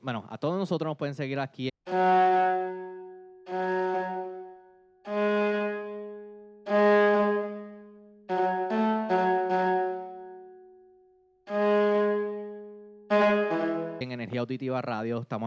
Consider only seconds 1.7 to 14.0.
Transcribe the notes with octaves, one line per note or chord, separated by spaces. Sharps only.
F#3
F#3
G#3
G#3
F#3
A3
F#3
F#3
G#3
G#3
E3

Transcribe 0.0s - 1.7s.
bueno, a todos nosotros nos pueden seguir aquí